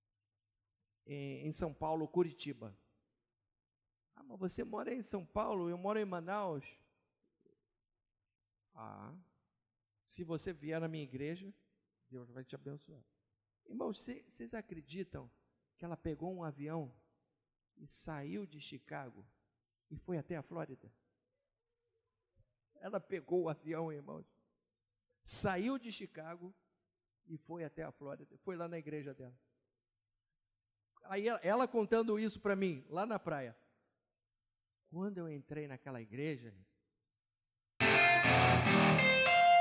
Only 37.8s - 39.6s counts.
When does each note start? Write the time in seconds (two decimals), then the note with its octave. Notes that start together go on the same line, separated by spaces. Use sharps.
37.81 C3 A3
37.93 F4
38.24 F2 B2
38.66 D#2 G3
38.99 C5
39.27 F5